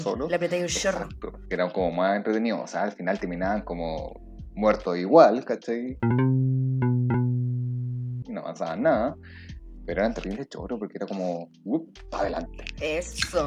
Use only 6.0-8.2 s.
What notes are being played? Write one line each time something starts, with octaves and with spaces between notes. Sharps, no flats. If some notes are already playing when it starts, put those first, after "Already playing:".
A#2
B2
C3
B2
A#2
B2